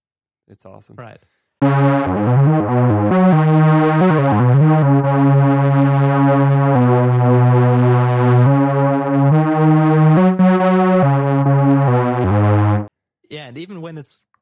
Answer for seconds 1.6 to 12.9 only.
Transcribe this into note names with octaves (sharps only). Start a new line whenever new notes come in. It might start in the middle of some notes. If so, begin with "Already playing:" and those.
C#3
F#2
G#2
B2
C#3
D#3
G#2
B2
G#2
F#3
D#3
F#3
D#3
C#3
G#2
B2
C#3
D#3
C#3
C#3
B2
C#3
D#3
F#3
F#3
F#3
C#3
C#3
B2
F#2
G#2